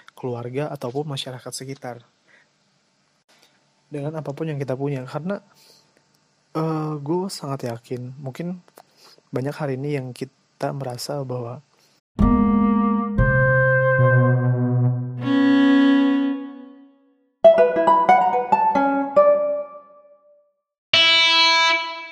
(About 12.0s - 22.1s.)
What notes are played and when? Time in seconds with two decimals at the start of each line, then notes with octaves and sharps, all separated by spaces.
12.19 G#3 A#3 B3
13.18 C3 C5
13.99 B2
15.21 B3 C#4
17.44 E5
17.58 B4
17.76 E4
17.87 B5
18.09 F#5
18.21 A#5
18.33 B4
18.52 A5
18.75 C#4
19.16 D5
20.94 E4